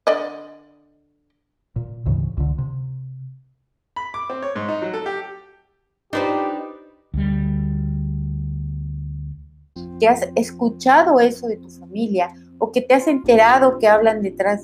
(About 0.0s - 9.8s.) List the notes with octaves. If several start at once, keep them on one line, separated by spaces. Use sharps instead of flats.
D3 D5 D#5
A#2
D2 G#2 C#3 E3
C#2 D3
C3
B5
D6
C4
C#5
G#2
D#4
F#3
A4
G4
D4 D#4 F4 G4 B4 C5
D2 G3